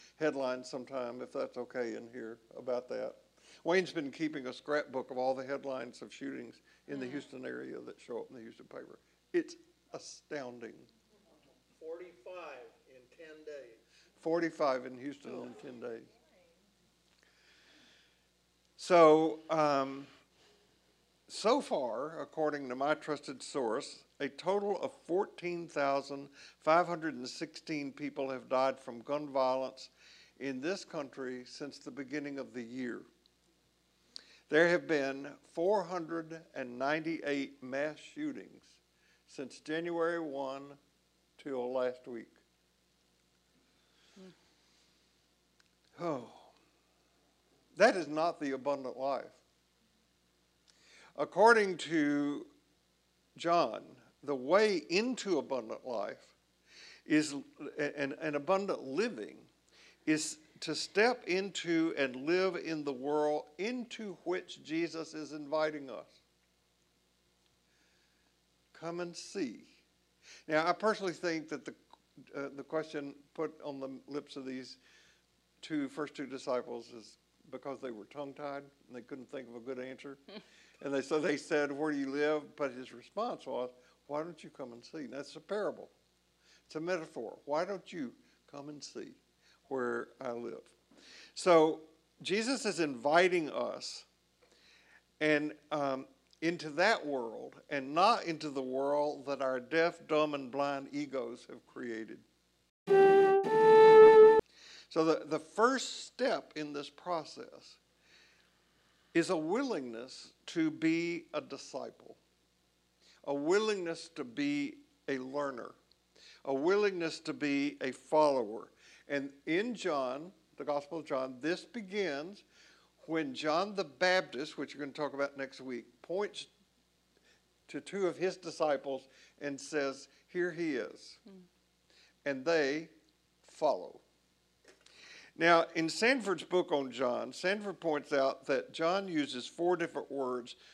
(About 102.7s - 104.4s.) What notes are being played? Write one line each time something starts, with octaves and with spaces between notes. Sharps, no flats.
G4
A4